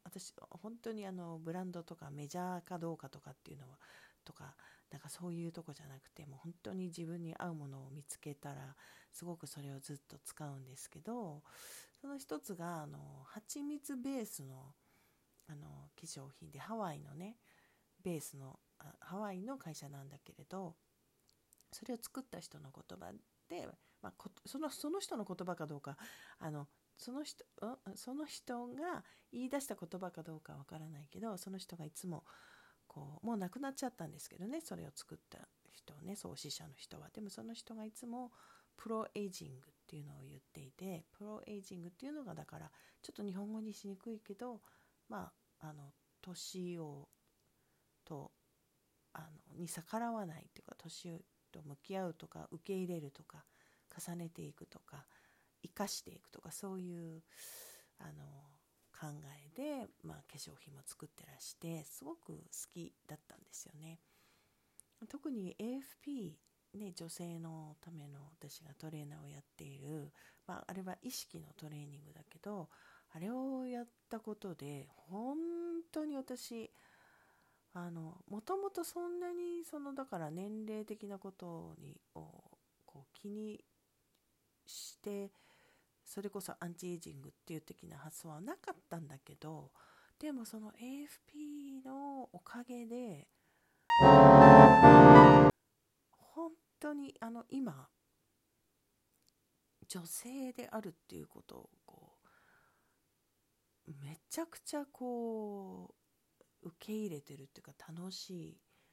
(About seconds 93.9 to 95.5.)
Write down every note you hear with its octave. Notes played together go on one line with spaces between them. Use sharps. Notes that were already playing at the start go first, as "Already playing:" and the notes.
Already playing: A#5
D2 C#3 F#3 A3 C4
A5
D2 C3 F3 A#3 D4
B5
A#5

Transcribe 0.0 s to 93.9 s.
私本当にあのブランドとかメジャーかどうかとかっていうのはとかなんかそういうとこじゃなくてもう本当に自分に合うものを見つけたらすごくそれをずっと使うんですけどその一つがあの蜂蜜ベースのあの化粧品でハワイのねベースのハワイの会社なんだけれどそれを作った人の言葉で、まあ、そのその人の言葉かどうかあのその人その人が言い出した言葉かどうかわからないけどその人がいつもこうもう亡くなっちゃったんですけどねそれを作った人ね創始者の人は。でもその人がいつもプロエイジングっていうのを言っていてプロエイジングっていうのがだからちょっと日本語にしにくいけどまああの年をとあのに逆らわないっていうか年と向き合うとか受け入れるとか重ねていくとか生かしていくとかそういうあの考えで、まあ、化粧品も作ってらしてすごく好きだったんですよね。特に AFP ね、女性のための私がトレーナーをやっている、まあ、あれは意識のトレーニングだけどあれをやったことで本当に私あのもともとそんなにそのだから年齢的なことにをこう気にしてそれこそアンチエイジングっていう的な発想はなかったんだけど でもその AFP のおかげで